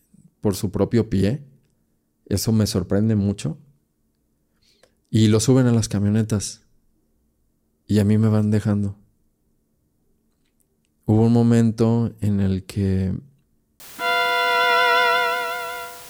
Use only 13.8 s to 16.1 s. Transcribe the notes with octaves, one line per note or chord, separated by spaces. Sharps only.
B4 F5